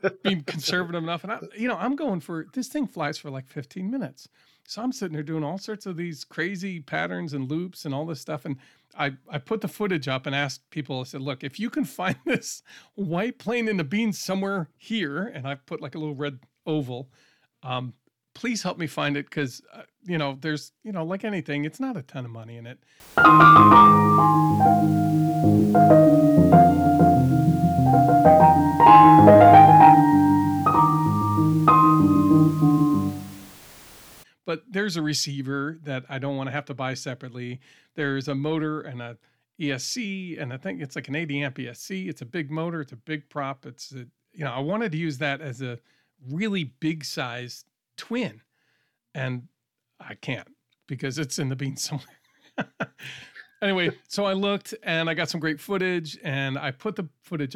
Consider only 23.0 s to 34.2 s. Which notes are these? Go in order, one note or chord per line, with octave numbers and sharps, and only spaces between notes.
F6
D#3 C6 D#6
D#3 D6 F6
G#2 C6 D#6
G#2 A#5 D6
D#3
D#3
D#3 G#5 C6
D#3
G#2
G5
G#2 F5
D#3
D#3
D#3
D#3
G#2
G#2
D#3 F5
D#3 D#5
D3
D3
F2
F2 F5
D3
D3
F2 F5
C3
D#3
F2
F2
C3
G5
D3 F5
D3 F5
F2 D#5 G5
F2 G5 A#5
D3
D3
A#5
D#3 G#5 C6
D#3
G#2
D#5
G#2
F5
D#3 G5
D#3 G#5
D3 G5 A#5
D3
G2
G2
D3
D3
D#6
D#3 A#5 D6
D#3
G#2
G#2
D#3
D#3
D#3 C6 D#6
D#3
G2
G2
D#3
D#3
D3
D3
G2